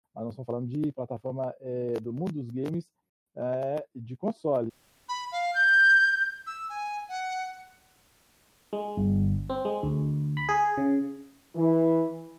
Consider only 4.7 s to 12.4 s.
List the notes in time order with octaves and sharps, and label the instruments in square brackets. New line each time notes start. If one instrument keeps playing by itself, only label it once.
[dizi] B5
F5
G6
E6
G#5
F#5
[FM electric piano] G#3
G1
C4
G#3
D2
B5
G#4
C#3
[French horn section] E3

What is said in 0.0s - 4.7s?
mas nós estamos falando de plataforma é, do mundo dos games é, de console.